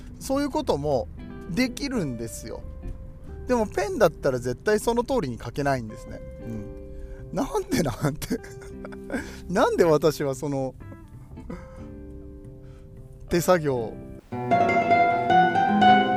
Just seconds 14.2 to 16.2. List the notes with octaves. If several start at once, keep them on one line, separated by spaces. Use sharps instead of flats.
B2
F#3 F5
E5
E2 F5
E5
B3 F5
B2
F3 F#5
E2
G5
G#3
F#5
C3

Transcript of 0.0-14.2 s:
そういうこともできるんですよ。でもペンだったら絶対その通りに描けないんですね。うん。なんでなんてなんで私はその手作業